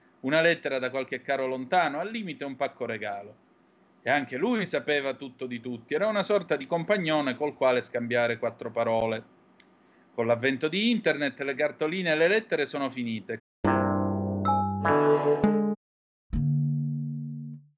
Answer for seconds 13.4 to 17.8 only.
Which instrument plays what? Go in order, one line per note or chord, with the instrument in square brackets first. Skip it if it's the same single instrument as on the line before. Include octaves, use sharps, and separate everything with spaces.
[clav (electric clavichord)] A#1 C3 [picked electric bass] G2 [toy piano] E4 D5
[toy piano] G#5 E6
[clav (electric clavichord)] B2 E3 [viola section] D3 [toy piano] D5
[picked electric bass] G#3
[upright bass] D3 A#3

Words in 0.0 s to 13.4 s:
una lettera da qualche caro lontano, al limite un pacco regalo. E anche lui sapeva tutto di tutti, era una sorta di compagnone col quale scambiare quattro parole. Con l'avvento di internet le cartoline e le lettere sono finite.